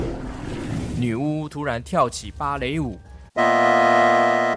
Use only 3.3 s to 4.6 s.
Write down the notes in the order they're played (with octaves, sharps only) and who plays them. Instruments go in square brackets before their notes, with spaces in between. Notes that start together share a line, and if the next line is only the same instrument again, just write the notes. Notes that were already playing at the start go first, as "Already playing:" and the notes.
[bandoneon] A#2 A#3 B3 F4 D#5 E5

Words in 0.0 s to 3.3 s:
女巫突然跳起芭蕾舞，